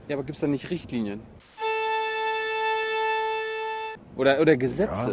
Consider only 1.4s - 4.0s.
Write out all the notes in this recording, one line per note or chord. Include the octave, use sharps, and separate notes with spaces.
A4 A5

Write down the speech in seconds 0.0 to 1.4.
Ja, aber gibt es da nicht Richtlinien?